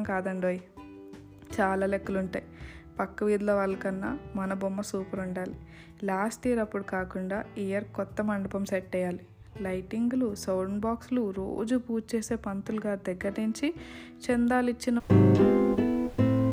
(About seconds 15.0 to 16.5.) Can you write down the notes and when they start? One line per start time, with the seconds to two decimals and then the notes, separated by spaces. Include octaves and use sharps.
15.10 G#2 C3 F#3 A3
15.38 G#3 A3 B3 C4 F4 G4
15.78 B3 E4 A4
16.18 A2 C4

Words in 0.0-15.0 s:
కాదండోయ్ చాలా లెక్కలు ఉంటాయి పక్క వీధిలో వాళ్ళకన్నా మన బొమ్మ సూపర్ ఉండాలి. లాస్ట్ ఇయర్ అప్పుడు కాకుండా ఇయర్ కొత్త మండపం సెట్ అయ్యాలి లైటింగ్లు సౌండ్ బాక్స్లు రోజు పూజ చేసే పంతులు గారి దగ్గర నుంచి చందాలు ఇచ్చిన